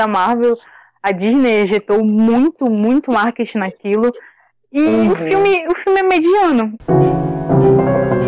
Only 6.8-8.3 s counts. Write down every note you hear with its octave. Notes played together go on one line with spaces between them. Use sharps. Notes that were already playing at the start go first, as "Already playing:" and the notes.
D2 C#3 E3 F#4
C#2 C3 E3 G3
G4
C5
C#5
C5
C#5
B2 G3 C5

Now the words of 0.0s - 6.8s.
da Marvel. A Disney ejetou muito, muito marketing naquilo. E Uhum. o, filme, o filme é mediano.